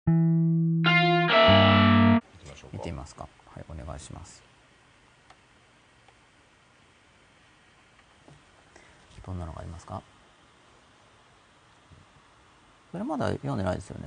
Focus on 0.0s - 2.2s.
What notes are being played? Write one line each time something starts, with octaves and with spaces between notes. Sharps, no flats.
E3
F4
A#3 E5
G2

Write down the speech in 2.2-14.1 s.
みましょうか。見てみますか。はいお願いします。どんなのがありますか？それまだ読んでないですよね。